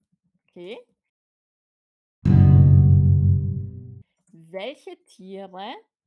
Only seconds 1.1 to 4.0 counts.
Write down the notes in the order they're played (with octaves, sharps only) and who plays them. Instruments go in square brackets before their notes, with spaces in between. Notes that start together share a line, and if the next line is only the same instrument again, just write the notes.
[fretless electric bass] F#1 [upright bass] G2 B2